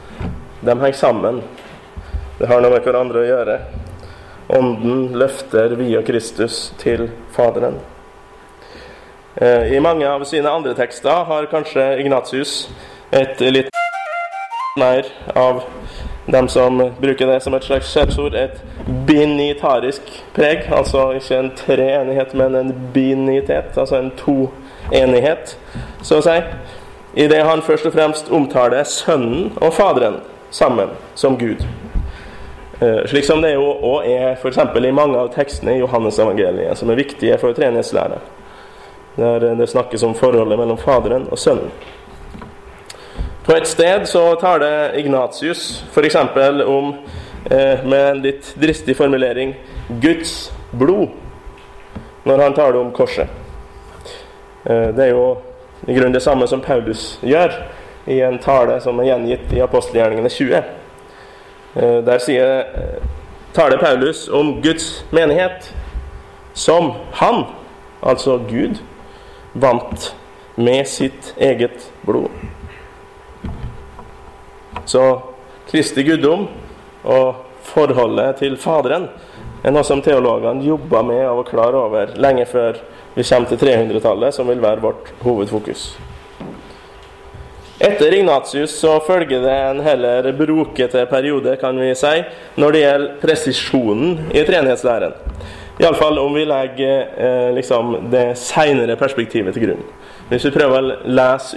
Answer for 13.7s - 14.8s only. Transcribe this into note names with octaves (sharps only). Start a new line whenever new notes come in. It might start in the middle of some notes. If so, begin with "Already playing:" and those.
F5
G5
D#5
F5
G5
A#5
C6